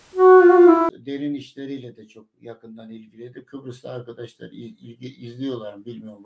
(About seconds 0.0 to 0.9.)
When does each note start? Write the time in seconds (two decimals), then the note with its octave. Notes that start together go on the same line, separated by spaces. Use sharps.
0.15 F#4
0.42 F4
0.49 F#4
0.56 F4
0.67 E4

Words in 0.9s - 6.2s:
derin işleriyle de çok yakından ilgilidir. Kıbrıs'ta arkadaşlar ilgi, izliyorlar mı bilmiyorum.